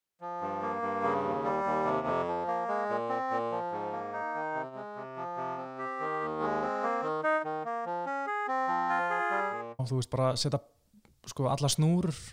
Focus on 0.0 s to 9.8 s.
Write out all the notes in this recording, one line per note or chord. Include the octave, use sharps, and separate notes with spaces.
F3
G2
A#3
G2
C#3
D#2
G3
D#2
C3
F2
F3
A#3
G#3
A#2
C4
A#2
F3
G#2
A#3
D#4
D#3
C3
G#3
C3
F3
C3
C4
G4
D#3
D#2
G#3
C4
A#3
D#3
D#4
D#3
A#3
F3
C#4
G#4
C4
F3
F4
G#4
G3
A#2